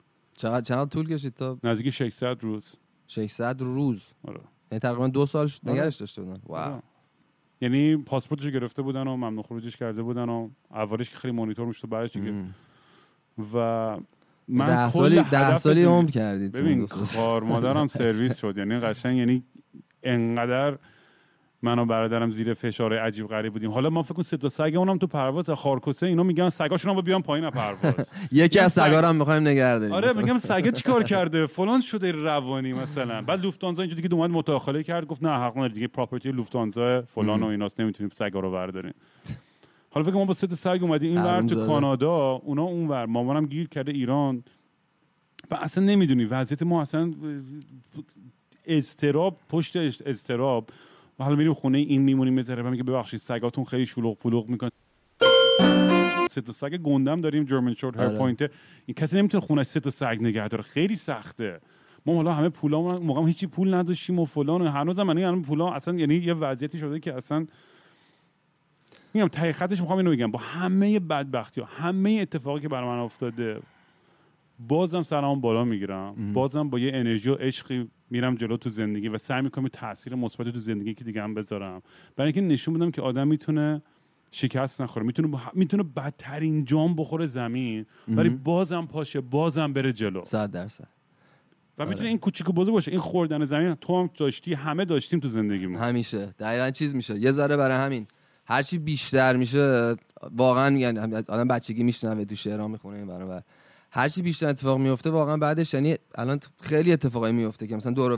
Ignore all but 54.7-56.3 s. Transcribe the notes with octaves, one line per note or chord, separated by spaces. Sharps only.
A#4 C5 C6 G7
F#3 B3 D4
F4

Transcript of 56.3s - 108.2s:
سه تا سگ گنده داریم German Shorthair Pointer این کسی نمی‌تونه خونه سه تا سگ نگه داره. خیلی سخته. ما حالا همه پولامون موقع هم هیچی پول نداشتیم و فلان و هنوزم من الان پولا اصلا یعنی یه وضعیتی شده که اصلا میگم ته خطش می‌خوام اینو بگم. با همه بدبختی ها همه اتفاقی که برای من افتاده بازم سرم بالا می‌گیرم. بازم با یه انرژی و عشقی میرم جلو تو زندگی و سعی می‌کنم یه تاثیر مثبت تو زندگی که دیگه هم بذارم. برای اینکه نشون بدم که آدم می‌تونه شکست نخوره می‌تونه با- می‌تونه بدترین جام بخوره زمین ولی بازم پاشه بازم بره جلو. صد درصد. و می‌تونه این کوچیک و بزرگ باشه. این خوردن زمین تو هم داشتی همه داشتیم تو زندگیمون. همیشه. دقیقا چیز میشه. یه ذره برای همین. هرچی بیشتر میشه واقعا میگن آدم بچگی میشنوه تو شعرها می‌خونه این برابر هرچی بیشتر اتفاق میفته واقعا بعدش یعنی الان خیلی اتفاقایی میفته که مثلا دور و